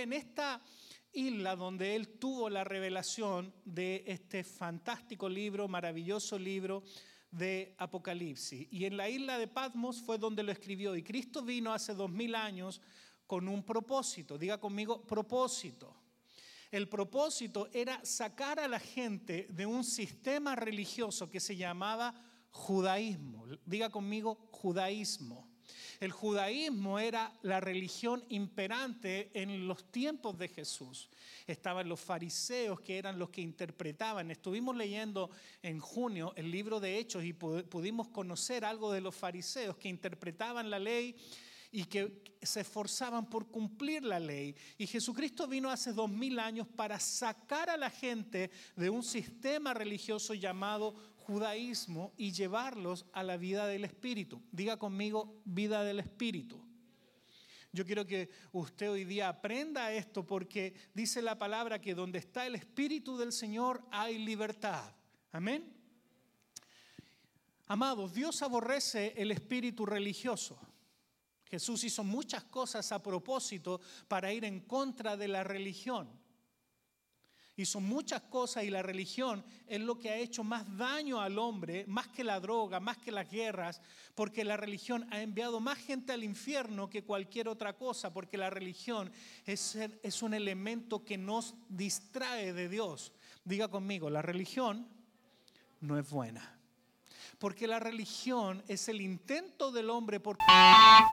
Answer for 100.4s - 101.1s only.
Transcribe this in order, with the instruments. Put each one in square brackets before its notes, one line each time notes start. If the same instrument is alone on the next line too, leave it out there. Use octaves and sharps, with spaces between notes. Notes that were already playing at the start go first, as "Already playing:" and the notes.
Already playing: [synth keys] A5
[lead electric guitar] F#3
A3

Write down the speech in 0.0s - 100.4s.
en esta isla donde él tuvo la revelación de este fantástico libro, maravilloso libro de Apocalipsis. Y en la isla de Patmos fue donde lo escribió. Y Cristo vino hace dos mil años con un propósito. Diga conmigo, propósito. El propósito era sacar a la gente de un sistema religioso que se llamaba judaísmo. Diga conmigo, judaísmo. El judaísmo era la religión imperante en los tiempos de Jesús. Estaban los fariseos que eran los que interpretaban. Estuvimos leyendo en junio el libro de Hechos y pudimos conocer algo de los fariseos que interpretaban la ley y que se esforzaban por cumplir la ley. Y Jesucristo vino hace dos mil años para sacar a la gente de un sistema religioso llamado judaísmo y llevarlos a la vida del Espíritu. Diga conmigo, vida del Espíritu. Yo quiero que usted hoy día aprenda esto porque dice la palabra que donde está el Espíritu del Señor hay libertad. Amén. Amados, Dios aborrece el espíritu religioso. Jesús hizo muchas cosas a propósito para ir en contra de la religión hizo muchas cosas y la religión es lo que ha hecho más daño al hombre, más que la droga, más que las guerras, porque la religión ha enviado más gente al infierno que cualquier otra cosa, porque la religión es, es un elemento que nos distrae de Dios. Diga conmigo, la religión no es buena. Porque la religión es el intento del hombre por